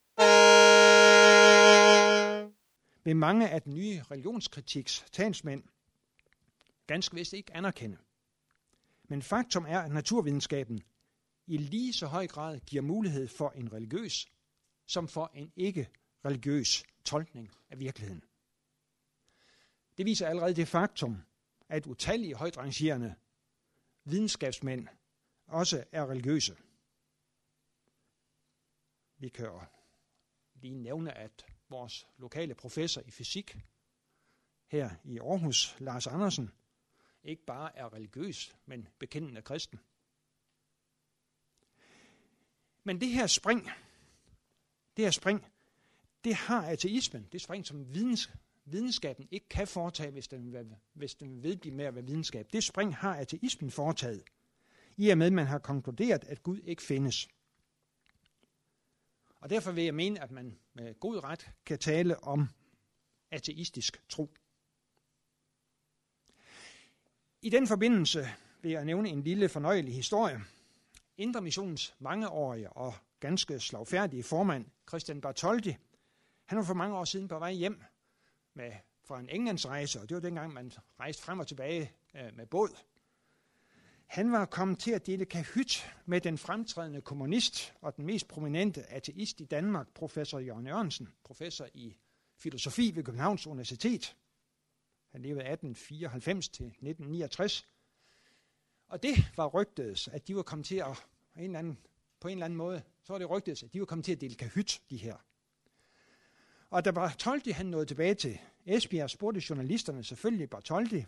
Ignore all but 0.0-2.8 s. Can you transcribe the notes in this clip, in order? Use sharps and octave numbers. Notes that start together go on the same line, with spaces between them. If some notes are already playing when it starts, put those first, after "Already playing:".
G#3 A#4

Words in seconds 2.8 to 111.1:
vil mange af den nye religionskritiks talsmænd ganske vist ikke anerkende. Men faktum er, at naturvidenskaben i lige så høj grad giver mulighed for en religiøs som for en ikke religiøs tolkning af virkeligheden. Det viser allerede det faktum, at utallige højtrangerende videnskabsmænd også er religiøse. Vi kan jo lige nævne, at vores lokale professor i fysik her i Aarhus, Lars Andersen, ikke bare er religiøs, men bekendende kristen. Men det her spring, det her spring, det har ateismen, det spring, som videns, videnskaben ikke kan foretage, hvis den, vil, hvis den vil blive med at være videnskab. Det spring har ateismen foretaget, i og med, at man har konkluderet, at Gud ikke findes. Og derfor vil jeg mene, at man med god ret kan tale om ateistisk tro. I den forbindelse vil jeg nævne en lille fornøjelig historie. Indre Missions mangeårige og ganske slagfærdige formand, Christian Bartoldi, han var for mange år siden på vej hjem med, fra en Englandsrejse, og det var dengang, man rejste frem og tilbage øh, med båd. Han var kommet til at dele kahyt med den fremtrædende kommunist og den mest prominente ateist i Danmark, professor Jørgen Jørgensen, professor i filosofi ved Københavns Universitet. Han levede 1894 til 1969. Og det var rygtedes, at de var kommet til at, en eller anden, på en eller anden måde, så var det rygtedes, at de var kommet til at dele kahyt, de her. Og da Bartoldi han nåede tilbage til Esbjerg, spurgte journalisterne selvfølgelig Bartoldi,